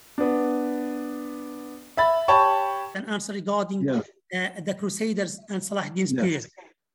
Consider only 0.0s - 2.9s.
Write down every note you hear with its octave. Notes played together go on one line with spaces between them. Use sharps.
B3 D4
E5 B5 A6
G4 C#5 G5 A5 B5 C#6